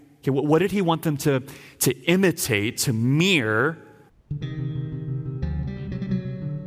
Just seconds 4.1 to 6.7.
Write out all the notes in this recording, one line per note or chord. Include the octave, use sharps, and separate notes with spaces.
D3
C3 D#3
C3
C3
C3
C3
C3
D2 F3
C3
G3
D2
C3 F#3
G3
C3 F#3
C3
D3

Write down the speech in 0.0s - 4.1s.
Okay, what, what did he want them to, to imitate, to mirror